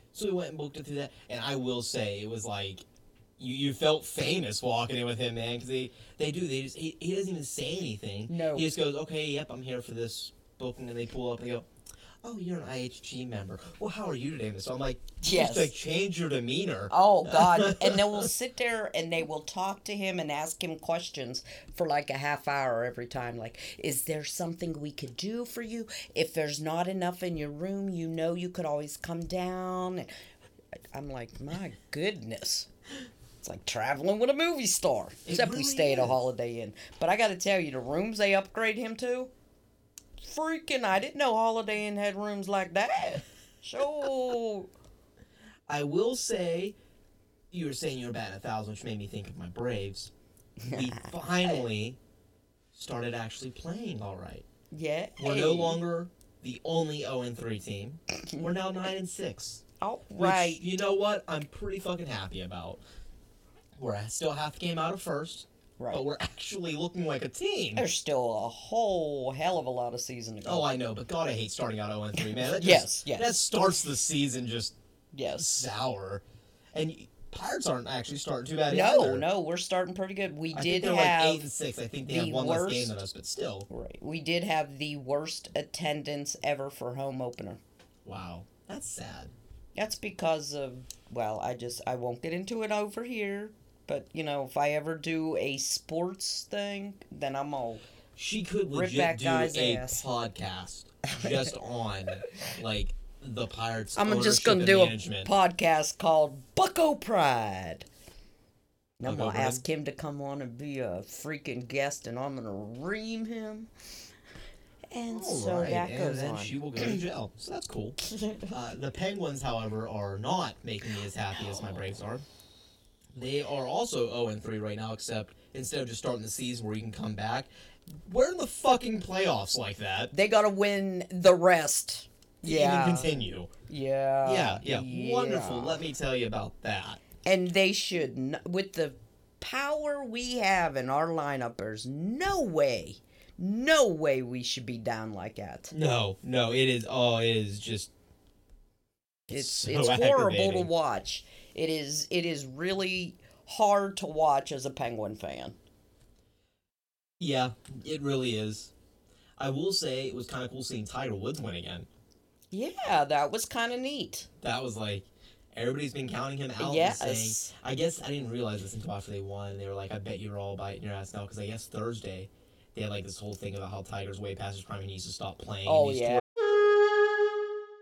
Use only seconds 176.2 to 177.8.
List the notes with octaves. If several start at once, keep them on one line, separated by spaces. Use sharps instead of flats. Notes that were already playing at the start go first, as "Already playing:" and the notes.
A#4
G#4